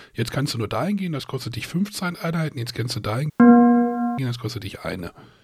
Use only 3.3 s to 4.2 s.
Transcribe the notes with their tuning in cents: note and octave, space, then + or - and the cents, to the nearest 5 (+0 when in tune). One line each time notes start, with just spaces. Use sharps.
A#3 +45